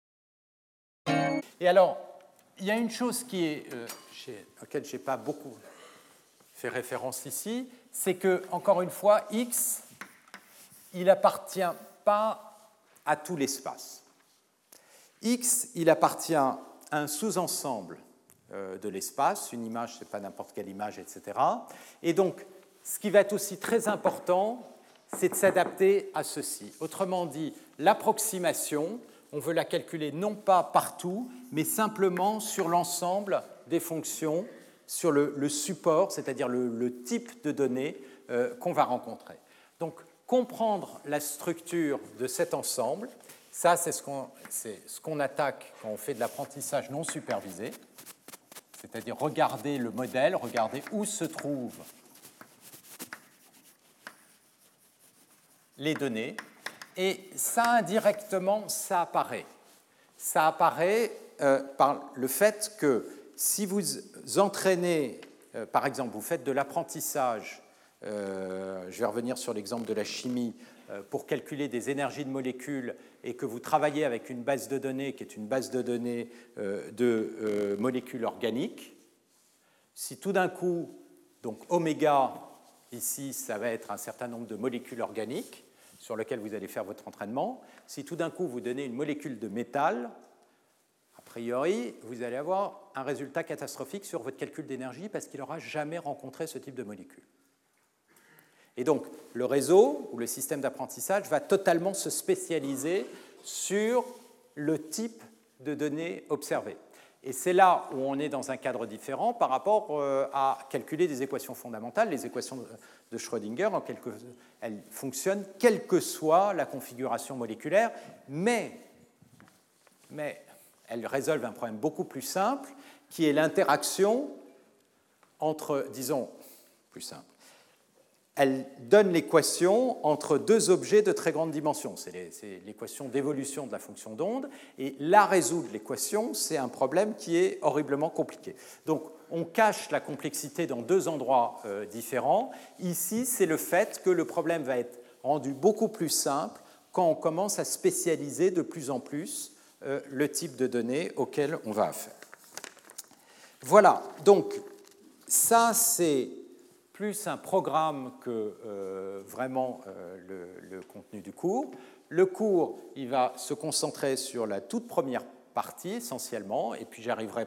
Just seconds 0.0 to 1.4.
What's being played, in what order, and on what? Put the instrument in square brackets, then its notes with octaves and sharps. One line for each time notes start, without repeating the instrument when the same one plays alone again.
[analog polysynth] D#3 C#4 C#7 [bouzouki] G3 A#3 C5